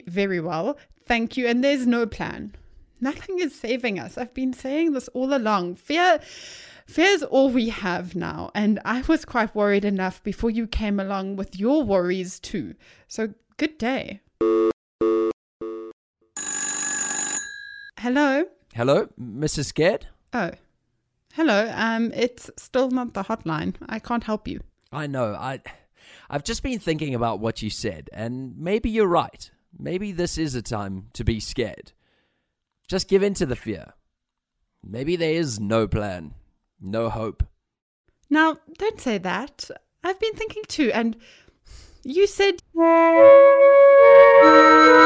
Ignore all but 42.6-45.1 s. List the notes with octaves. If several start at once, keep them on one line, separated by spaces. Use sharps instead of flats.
E4
C#5
C#5
A#4
D#4 E6
B4